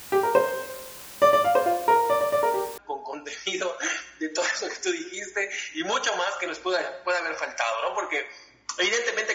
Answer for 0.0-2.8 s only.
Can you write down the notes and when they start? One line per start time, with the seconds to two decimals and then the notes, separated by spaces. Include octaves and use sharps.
0.12 G4
0.23 A#4
0.35 C5
1.22 D5
1.33 D5
1.44 F5
1.55 C5
1.66 F4
1.88 A#4
2.10 D5
2.21 D5
2.32 D5
2.43 A#4
2.54 G4